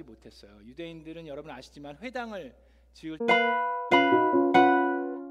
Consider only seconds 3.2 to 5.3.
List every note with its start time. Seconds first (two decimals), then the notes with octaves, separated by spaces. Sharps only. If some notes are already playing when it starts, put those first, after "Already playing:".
Already playing: A#3
3.28 B4 F5 B5
3.91 C#4 F4 B4 F5 B5
4.11 D#4 F#4
4.33 C#4 F4
4.54 C#4 F4 B4 F#5 B5